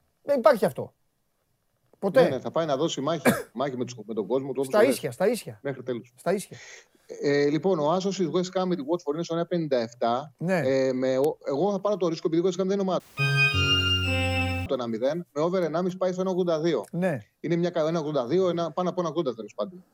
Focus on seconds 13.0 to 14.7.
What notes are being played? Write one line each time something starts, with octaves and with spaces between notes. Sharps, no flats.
C#3 D#6 G6
F#2 F6
C4 E7